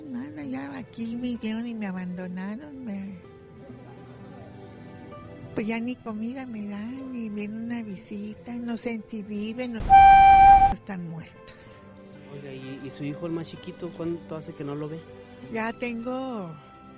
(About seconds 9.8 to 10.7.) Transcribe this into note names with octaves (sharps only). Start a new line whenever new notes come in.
G5